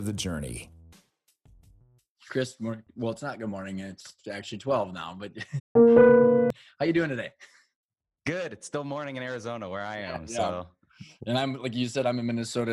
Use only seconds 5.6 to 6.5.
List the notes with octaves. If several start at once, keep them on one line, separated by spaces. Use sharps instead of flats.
A#3
B4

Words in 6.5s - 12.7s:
how you doing today? Good. It's still morning in Arizona where I am. Yeah, so and I'm like you said, I'm in Minnesota.